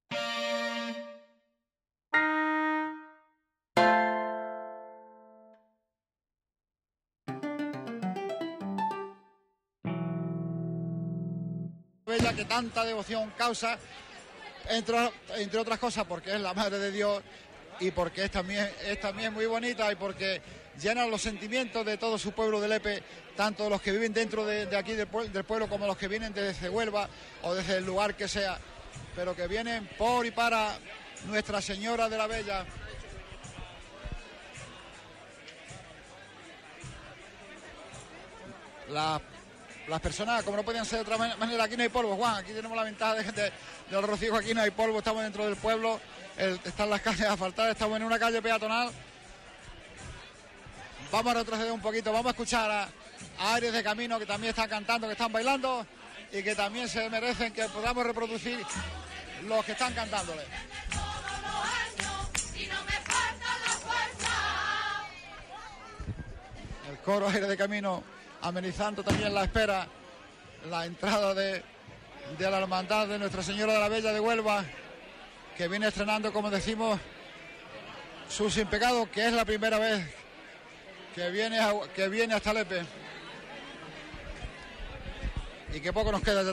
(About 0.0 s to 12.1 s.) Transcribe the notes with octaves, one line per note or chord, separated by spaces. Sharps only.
A#3 D5 F5 D6 A#6
D#4 F6 A#6 C7
A3 F4 C5 F5
C3
D4
D4
C3
A#3
F#3
G4
E5
E4
G2
A5
G4
B1 E3 F#3